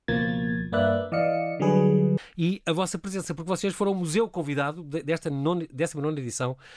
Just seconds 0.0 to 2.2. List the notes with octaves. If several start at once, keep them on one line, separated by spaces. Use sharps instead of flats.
C#2 B2 F3 A#3 G#6 A6
G2 A#3 B4 D5 E5 F#6
E3 D5 D#5 F5 C#7
D3 F#3 G3 G#4 B4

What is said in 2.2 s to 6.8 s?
e a vossa presença, porque vocês foram o museu convidado desta 19 edição